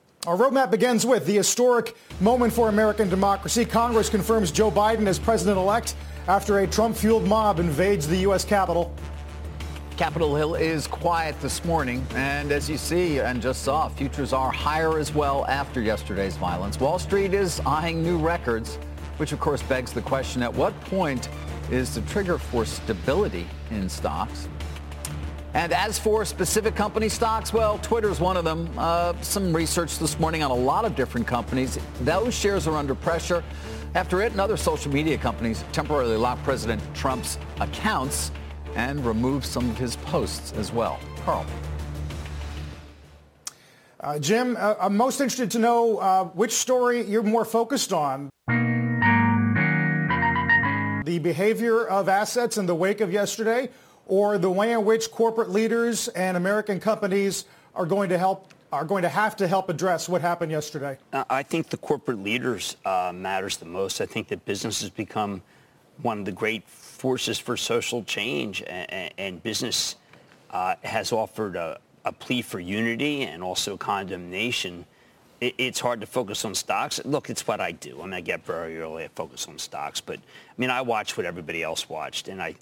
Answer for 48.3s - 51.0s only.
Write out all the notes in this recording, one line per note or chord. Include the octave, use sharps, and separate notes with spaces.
B2 A#3 D#4
G#2 F#3 A#3 A#5
D#3 F#3 A#3 C#4
F2 C#3 F3 A#3 B5
A#5
B5
A#5
G#2 D#3 G#3 C#4 B5